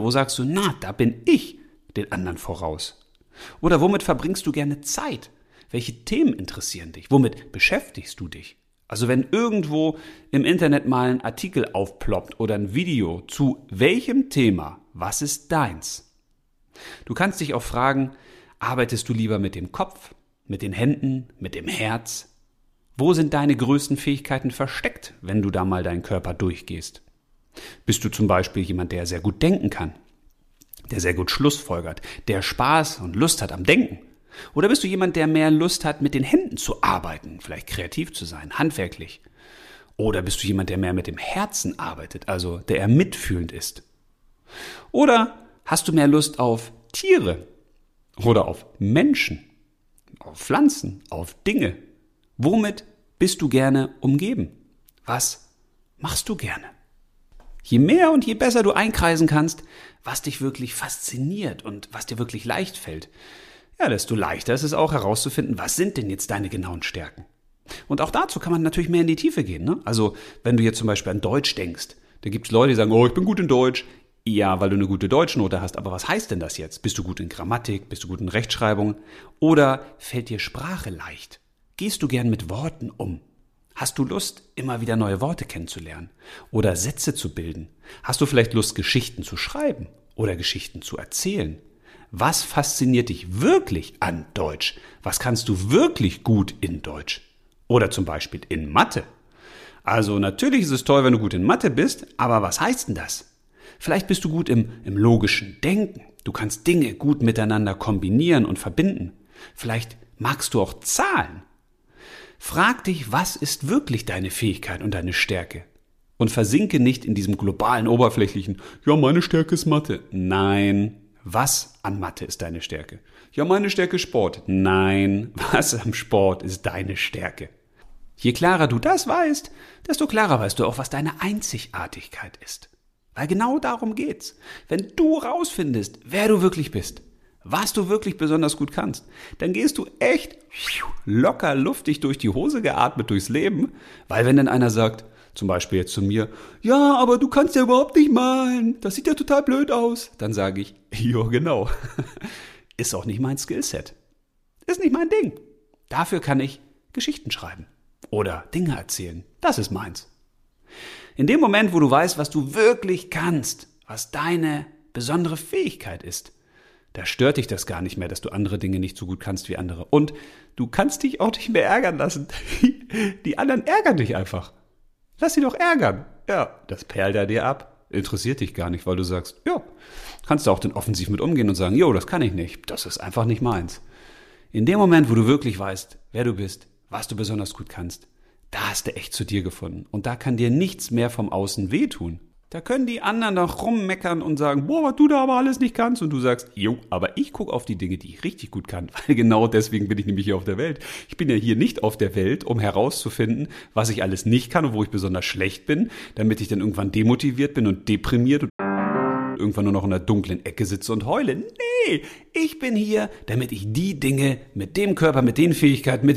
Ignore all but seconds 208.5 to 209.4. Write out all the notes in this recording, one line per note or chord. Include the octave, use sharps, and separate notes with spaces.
G2
D2
C3